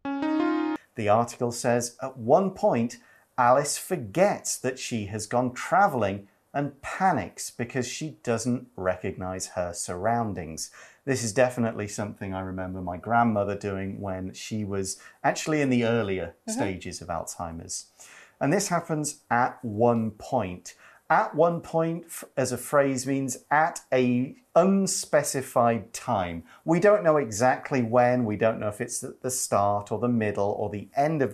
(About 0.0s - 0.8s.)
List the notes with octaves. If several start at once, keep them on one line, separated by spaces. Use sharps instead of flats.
C#4
D#4
F4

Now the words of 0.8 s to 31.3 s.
The article says at one point, Alice forgets that she has gone traveling and panics because she doesn't recognize her surroundings. This is definitely something I remember my grandmother doing when she was actually in the earlier mm-hmm. stages of Alzheimer's. And this happens at one point At one point, f- as a phrase, means at a unspecified time. We don't know exactly when. We don't know if it's at the start or the middle or the end of